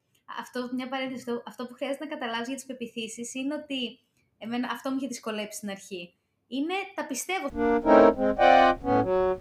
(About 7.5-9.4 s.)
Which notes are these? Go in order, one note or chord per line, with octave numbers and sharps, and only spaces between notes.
A#3 D4
A3 C4 C#4 D#4 E4 A#4
G#3 C4
C4 F4 D5 D#5 F#5 G5
A2 B3 C#4
F#3